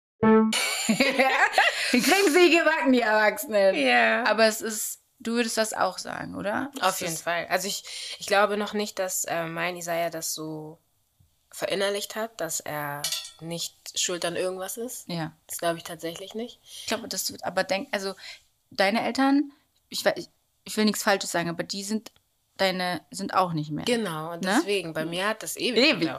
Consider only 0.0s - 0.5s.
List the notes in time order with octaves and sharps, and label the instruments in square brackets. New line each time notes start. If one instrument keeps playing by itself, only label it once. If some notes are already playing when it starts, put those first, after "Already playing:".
[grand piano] A3 [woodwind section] A4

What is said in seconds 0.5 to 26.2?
Die kriegen sie gebacken, die Erwachsenen. Ja. Aber es ist, du würdest das auch sagen, oder? Auf Es jeden Fall. Also ich, ich glaube noch nicht, dass äh, mein Isaiah das so verinnerlicht hat, dass er nicht schuld an irgendwas ist. Ja. Das glaube ich tatsächlich nicht. Ich glaube, das wird aber denk, also deine Eltern, ich, ich, will nichts Falsches sagen, aber die sind, deine sind auch nicht mehr. Genau, und Ne? deswegen, bei mir hat das ewig Ewig.